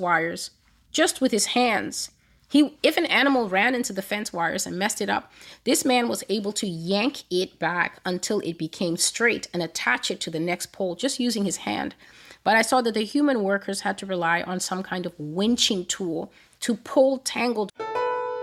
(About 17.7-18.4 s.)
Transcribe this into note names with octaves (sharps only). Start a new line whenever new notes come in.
A4
B4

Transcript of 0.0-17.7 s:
wires just with his hands. He, if an animal ran into the fence wires and messed it up, this man was able to yank it back until it became straight and attach it to the next pole just using his hand. But I saw that the human workers had to rely on some kind of winching tool to pull tangled